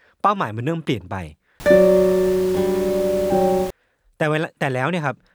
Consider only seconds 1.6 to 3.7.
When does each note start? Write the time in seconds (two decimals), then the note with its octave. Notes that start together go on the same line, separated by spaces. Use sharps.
1.66 F#3 D5 A6
2.55 G3 D4
3.30 F#3 G5